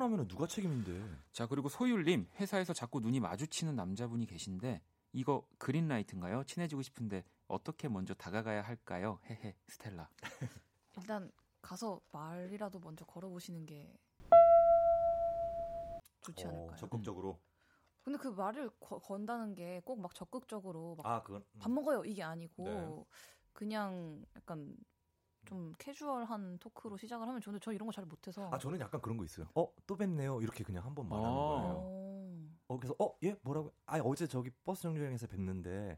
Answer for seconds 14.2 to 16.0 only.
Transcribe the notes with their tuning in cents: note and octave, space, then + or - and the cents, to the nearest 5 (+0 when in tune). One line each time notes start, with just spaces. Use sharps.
E5 +40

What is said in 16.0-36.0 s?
좋지 않을까요? 어, 적극적으로. 근데 그 말을 거- 건다는 게 꼭 막 적극적으로 막 아, 그건. 밥 먹어요 이게 아니고 네. 그냥 약간 좀 캐주얼한 토크로 시작을 하면 저는 저 이런 거 잘 못해서 아, 저는 약간 그런 거 있어요. 어, 또 뵙네요. 이렇게 그냥 한 번 말하는 아. 거예요. 어. 어, 그래서 어, 예, 뭐라고? 아, 어제 저기 버스 정류장에서 뵀는데.